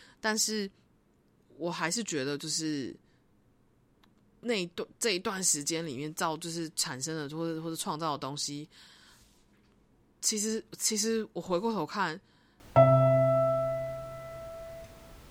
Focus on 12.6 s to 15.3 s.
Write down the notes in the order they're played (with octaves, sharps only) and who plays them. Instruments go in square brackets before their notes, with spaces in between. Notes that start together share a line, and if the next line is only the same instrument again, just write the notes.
[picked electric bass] C3 [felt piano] E5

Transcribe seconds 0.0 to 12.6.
但是我还是觉得就是那一段这一段时间里面造就是产生的或者或者创造的东西，其实其实我回过头看，